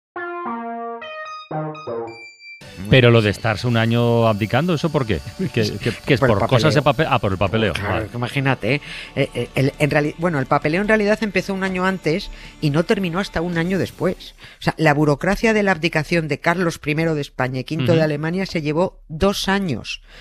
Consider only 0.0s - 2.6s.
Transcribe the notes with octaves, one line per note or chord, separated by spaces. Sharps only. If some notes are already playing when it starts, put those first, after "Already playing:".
F4
A#3
D#5
D#6
D#3
D#6
A#2
D7